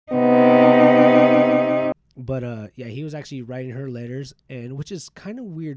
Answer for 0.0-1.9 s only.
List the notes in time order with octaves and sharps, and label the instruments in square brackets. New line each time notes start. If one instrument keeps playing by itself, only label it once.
[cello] C3 D#4 [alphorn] B3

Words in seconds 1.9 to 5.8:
But uh, yeah, he was actually writing her letters, and which is kind of weird